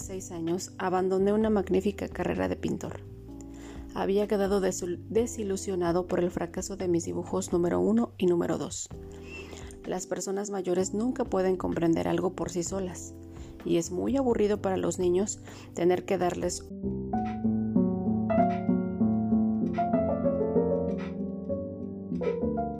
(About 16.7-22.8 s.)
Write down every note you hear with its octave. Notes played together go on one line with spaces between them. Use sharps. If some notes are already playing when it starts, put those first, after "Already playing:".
Already playing: G3
C2
A2 F#5
A2
F#3
A2
E5
F#3 F5
F#3
A2
A2
F3
F5
F2 E5
D5
F2 C#5
A4
F2 A#4
C#5
G3
G3
G2 C#5
G3
F3
B4
A#4
D2 B4
F5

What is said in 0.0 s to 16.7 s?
seis años, abandoné una magnífica carrera de pintor. Había quedado desilusionado por el fracaso de mis dibujos número uno y número dos. Las personas mayores nunca pueden comprender algo por sí solas, y es muy aburrido para los niños tener que darles